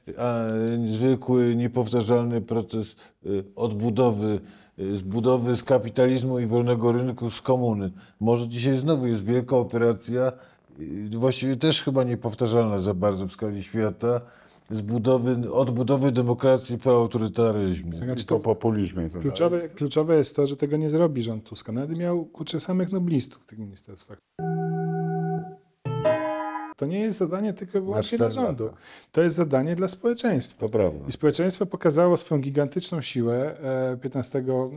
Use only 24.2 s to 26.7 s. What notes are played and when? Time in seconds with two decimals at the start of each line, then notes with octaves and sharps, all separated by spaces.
24.39 E3 G4 F#5
25.85 B2 D#3 A4
26.05 D#4 D#5 F5 G#5 B5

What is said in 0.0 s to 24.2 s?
a, zwykły, niepowtarzalny proces y, odbudowy, y, zbudowy z kapitalizmu i wolnego rynku z komuny. Może dzisiaj znowu jest wielka operacja, właściwie też chyba niepowtarzalna za bardzo w skali świata, zbudowy, odbudowy demokracji po autorytaryzmie. Znaczy, I po populizmie. To Kluczowe, kluczowe jest to, że tego nie zrobi rząd Tuska. Nawet miał kurczę samych noblistów w tych ministerstwach.